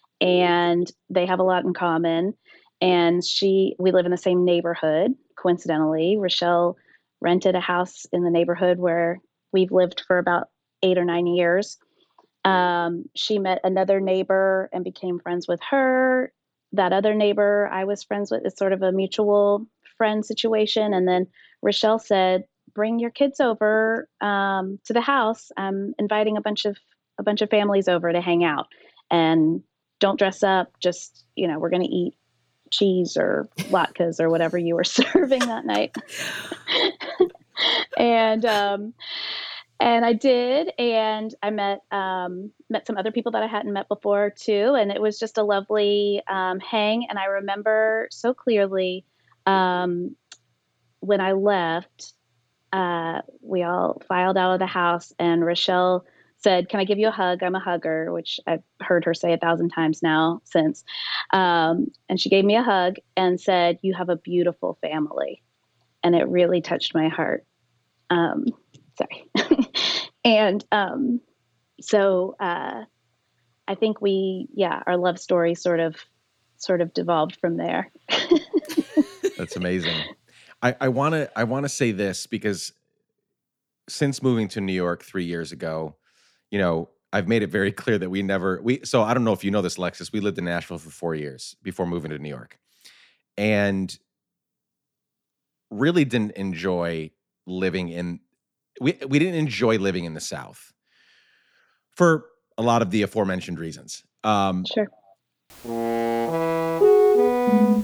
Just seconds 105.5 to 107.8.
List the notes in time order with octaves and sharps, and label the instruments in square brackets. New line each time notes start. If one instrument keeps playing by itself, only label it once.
[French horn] A#2
E3
[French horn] F#4 [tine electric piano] G#4
[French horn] B3
[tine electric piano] G#3 A3